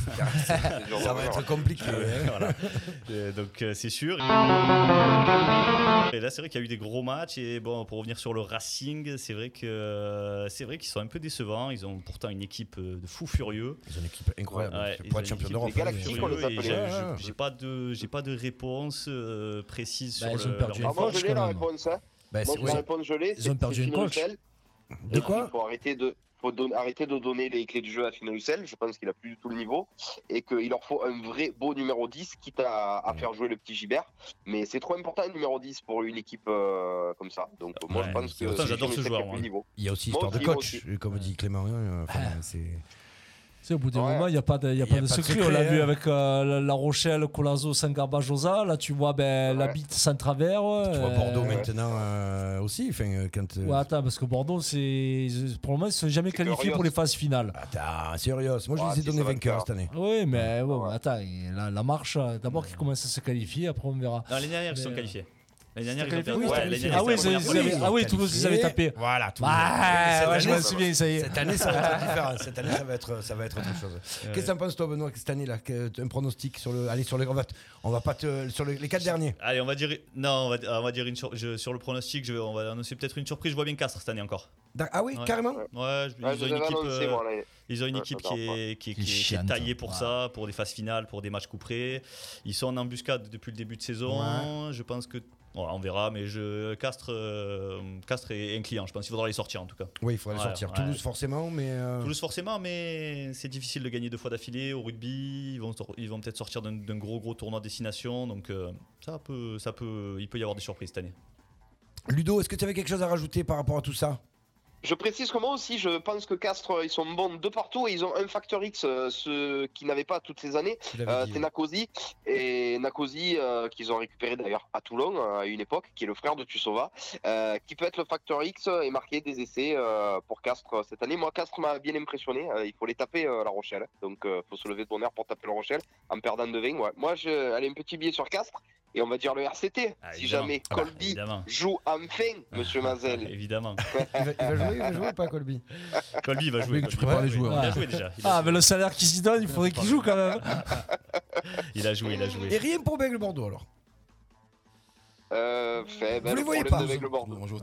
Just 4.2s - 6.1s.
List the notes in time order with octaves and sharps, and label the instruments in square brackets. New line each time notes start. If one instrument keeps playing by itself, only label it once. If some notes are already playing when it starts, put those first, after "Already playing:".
Already playing: [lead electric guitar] C3
[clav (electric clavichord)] A3
F#3
F#3
F3
A#3
A3
[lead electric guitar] F3 [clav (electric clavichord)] F#3
[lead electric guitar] D#3
[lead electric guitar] D#3 [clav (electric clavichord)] A3
[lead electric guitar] F3
[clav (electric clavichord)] A#3
A#3
A3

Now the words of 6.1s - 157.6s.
Et là, c'est vrai qu'il y a eu des gros matchs. Et bon, pour revenir sur le Racing, c'est vrai que euh, c'est vrai qu'ils sont un peu décevants. Ils ont pourtant une équipe euh, de fous furieux. Ils ont une équipe incroyable. Ouais, pour ils ont être champion une d'Europe. hein, j'ai- pas de, j'ai pas de réponse euh, précise Bah, sur ils ont le. perdu leur un Ah, moi, coach, je l'ai la réponse. Hein. Bah, Moi, ouais. la réponse, je l'ai. Ils ont perdu c'est un Fino coach. De quoi Il faut arrêter de, faut don- arrêter de donner les clés du jeu à Fino Hussel. Je pense qu'il a plus du tout le niveau et qu'il leur faut un vrai beau numéro 10, quitte à, à faire jouer le petit Gibert. Mais c'est trop important un numéro 10 pour une équipe euh, comme ça. Donc moi, Ouais. je pense que c'est j'adore ce joueur, moi. Il y a aussi Moi histoire de moi coach, aussi. comme dit Clément. enfin, c'est- Tu sais, au bout d'un Ouais. moment, il n'y a pas de, il y a Y pas a de pas secret. secret, On l'a hein. vu avec euh, la- Rochelle, Colazo, Saint-Garbajosa. Là, tu vois ben, la bite sans travers. Tu vois Bordeaux maintenant euh, aussi. Enfin, euh, quand. euh, Ouais, attends, parce que Bordeaux, c'est pour le moment, ils ne sont jamais qualifiés pour les phases finales. Attends, sérieux. Moi, je Ouais, les ai donnés vainqueurs cette année. Oui, mais bon, attends, la, la marche, d'abord qu'ils commencent à se qualifier, après on verra. Non, l'année dernière, ils sont qualifiés. L'année dernière, ils ont qualifié perdu. Oui, Ouais, c'était l'année qualifié. dernière, Ah oui, c'est- c'est- ah oui, Toulouse, ils avaient tapé. Voilà, tout. Ouais, ouais, je me souviens, ça y est. Cette année, ça va être différent. Cette année, ça va être, ça va être autre chose. Qu'est-ce que t'en penses, toi, Benoît, cette année-là que- Un pronostic sur le. Allez, sur les. On va, on va pas te. Sur le- les quatre derniers. Allez, on va dire non, on va, on va dire une sur, je- sur le pronostic. Je vais, on va annoncer peut-être une surprise. Je vois bien Castres cette année encore. Ah oui, Ouais. carrément? Ouais, je- Ouais, ils ont une équipe. euh. Ils ont une Ouais, équipe qui est, qui, est- Qui qui est- qui est chiante. taillée pour Ouais. ça, pour des phases finales, pour des matchs couperés. Ils sont en embuscade depuis le début de saison. Je pense que Voilà, on verra, mais je, Castres, euh, Castres un client, je pense qu'il faudra les sortir en tout cas. Oui, il faudrait Ouais, sortir. ouais. Toulouse, forcément, mais. euh, Toulouse forcément, mais c'est difficile de gagner deux fois d'affilée au rugby. Ils vont, ils vont peut-être sortir d'un d'un gros gros tournoi destination, donc euh, ça peut, ça peut, il peut y avoir des surprises cette année. Ludo, est-ce que tu avais quelque chose à rajouter par rapport à tout ça? Je précise que moi aussi, je pense que Castres, ils sont bons de partout et ils ont un facteur X, euh, ce qu'ils n'avaient pas toutes ces années. Euh, c'est oui. Nakosi et Nakosi euh, qu'ils ont récupéré d'ailleurs à Toulon euh, à une époque, qui est le frère de Tussova, euh, qui peut être le facteur X et marquer des essais pour Castres cette année. Moi, Castres m'a bien impressionné. Il faut les taper La Rochelle, donc euh, faut se lever de bonheur pour taper La Rochelle en perdant de 20. Ouais. Moi, je, allez un petit billet sur Castres et on va dire le RCT. Ah, si jamais Ah bah, Colby évidemment. joue enfin, Monsieur Mazel. Évidemment. il va, il va jouer, il va jouer ou pas, Colby? Colby va jouer. Oui, tu prépares les joueurs. Il a joué déjà. Il a, Ah, joué. mais le salaire qu'il s'y donne, il faudrait qu'il joue quand même. il a joué, il a joué. Et rien pour Bègle Bordeaux alors? Euh, fait, ben, Vous les le voyez pas, Toulouse.